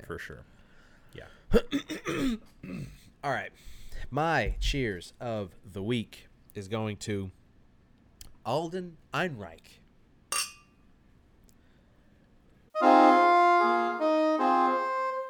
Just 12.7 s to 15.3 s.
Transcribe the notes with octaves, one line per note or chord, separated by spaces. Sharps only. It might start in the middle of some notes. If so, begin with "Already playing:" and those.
D#5
C4 D#4 F4 G#4 F5
A#3 G#4
D#4 D#5
C4 F4 G#4 C5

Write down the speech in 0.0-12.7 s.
for sure. Yeah. All right. My cheers of the week is going to Alden Ehrenreich.